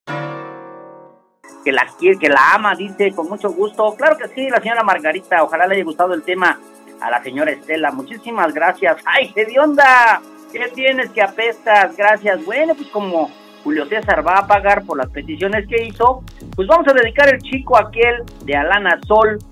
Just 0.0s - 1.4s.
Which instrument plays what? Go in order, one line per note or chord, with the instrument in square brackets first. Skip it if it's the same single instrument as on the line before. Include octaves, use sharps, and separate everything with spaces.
[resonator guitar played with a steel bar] D3 F#3 A#3 C4 E4 D5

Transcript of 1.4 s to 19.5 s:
que la quiere, que la ama, dice, con mucho gusto. Claro que sí, la señora Margarita, ojalá le haya gustado el tema a la señora Estela. Muchísimas gracias. ¡Ay, qué de onda! ¿Qué tienes que apestas? Gracias. Bueno, pues como Julio César va a pagar por las peticiones que hizo, pues vamos a dedicar el chico aquel de Alana Sol,